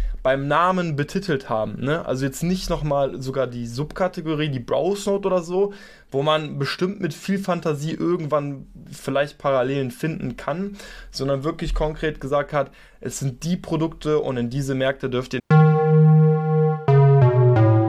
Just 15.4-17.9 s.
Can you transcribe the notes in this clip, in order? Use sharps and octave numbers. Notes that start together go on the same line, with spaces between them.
D#3
C#3
B2
A2